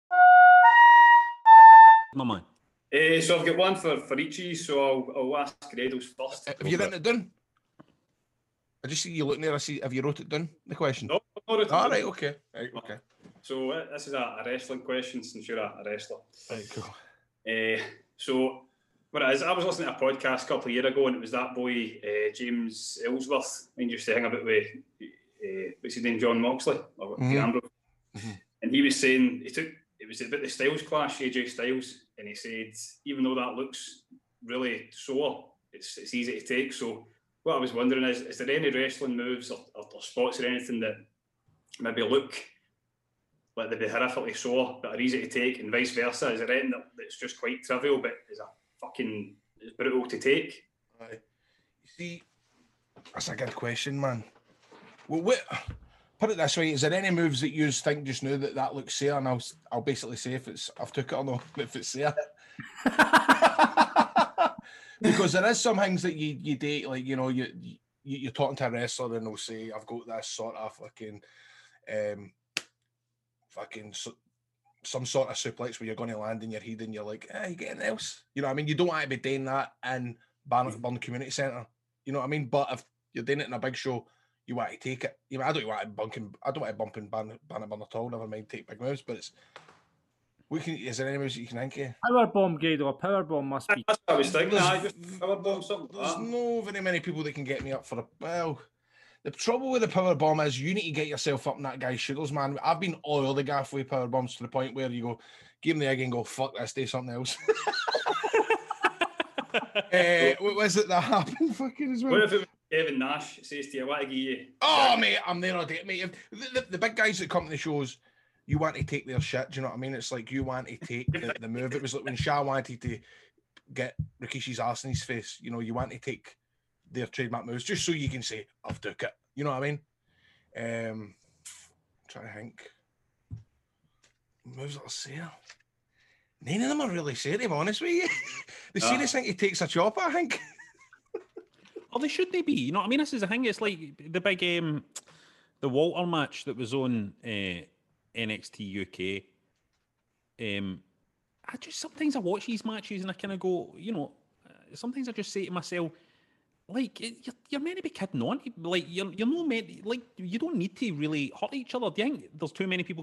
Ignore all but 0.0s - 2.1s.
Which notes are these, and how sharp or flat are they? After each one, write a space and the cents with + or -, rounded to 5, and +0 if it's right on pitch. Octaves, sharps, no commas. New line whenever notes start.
F#5 -35
A#5 +30
A5 +25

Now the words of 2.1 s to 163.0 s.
my man? Uh, so I've got one for, for each of you, so I'll, I'll ask Grado's first. Have you written it down? I just see you looking there. I see. Have you wrote it down? The question. No, I've not written it All down. Okay. Right. Okay. So uh, this is a, a wrestling question since you're a, a wrestler. Right. Cool. Uh, so what it is, I was listening to a podcast a couple of years ago, and it was that boy uh, James Ellsworth, and used to hang about with uh, what's his name, John Moxley, or Mhm. the Ambrose. and he was saying he took it was about the Styles clash, AJ Styles, and he said even though that looks really sore, it's it's easy to take. So what I was wondering is, is there any wrestling moves or, or, or spots or anything that maybe look like they'd be horrifically sore but are easy to take, and vice versa? Is there anything that, that's just quite trivial but is a fucking is brutal to take? Aye. You see, that's a good question, man. Well, what, put it this way: is there any moves that you think just now that that looks fair? And I'll s- I'll basically say if it's I've took it or not, if it's fair. because there is some things that you you date like you know you, you you're talking to a wrestler and they'll say I've got this sort of fucking um fucking so, some sort of suplex where you're going to land in your head and you're like, eh, you getting else? You know what I mean? You don't want to be doing that in Barnett Community Centre. You know what I mean? But if you're doing it in a big show, you want to take it. You know, I don't want to bunking. I don't want to bump in Barnett Barnett at all. Never mind take big moves. But it's. We can. Is there any moves that you can think of? Power bomb, Grado. A power bomb must be. That's what I was thinking. There's- I just power bomb something. like There's that. no very many people that can get me up for a well. The trouble with the power bomb is you need to get yourself up in that guy's sugars, man. I've been oiled the gaff with power bombs to the point where you go, give him the egg and go, fuck this, do something else. uh, what was it that happened fucking as well? What if it was Kevin Nash says to you, what want to give you Oh, mate, I'm there all day, mate. The, the, the big guys that come to the shows, you want to take their shit. Do you know what I mean? It's like you want to take the, the move. It was like when Shah wanted to get Rikishi's arse in his face. You know, you want to take their trademark moves just so you can say, I've took it. You know what I mean? Um, I'm trying to think. Moves that are say. None of them are really be honest with you. the Ah. serious thing he takes a chop, I think. Oh, they should they be? You know what I mean? This is the thing. It's like the big um, the Walter match that was on uh, NXT UK. Um, I just sometimes I watch these matches and I kind of go, you know, uh, sometimes I just say to myself, like you're, you're meant to be kidding on, like you're you're not meant like you don't need to really hurt each other. Do you think there's too many people